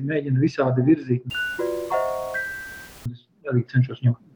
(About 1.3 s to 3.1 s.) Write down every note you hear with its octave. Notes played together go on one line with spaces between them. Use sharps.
F#6 F7
F4 F#4 B4 D5
C5 D#5 E5 F#5 A#5 C#6
G6 B6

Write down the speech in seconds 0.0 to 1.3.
mēģina visādi virzīt.